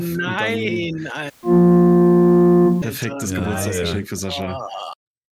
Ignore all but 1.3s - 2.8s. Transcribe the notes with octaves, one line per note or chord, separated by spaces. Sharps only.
F3 A#3 F4